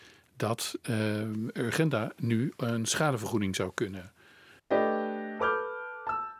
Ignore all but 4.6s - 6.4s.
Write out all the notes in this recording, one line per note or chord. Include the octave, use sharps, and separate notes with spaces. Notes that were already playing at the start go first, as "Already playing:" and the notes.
A3 D4 G4 B4 D#5
A4 B4 D6 F6 G6
A5 E6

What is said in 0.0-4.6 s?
dat Urgenda nu een schadevergoeding zou kunnen